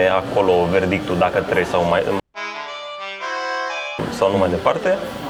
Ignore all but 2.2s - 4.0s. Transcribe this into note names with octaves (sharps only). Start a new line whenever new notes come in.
G#3 E4
D3
D5
G3
E4 F#4 C5
D5 G#5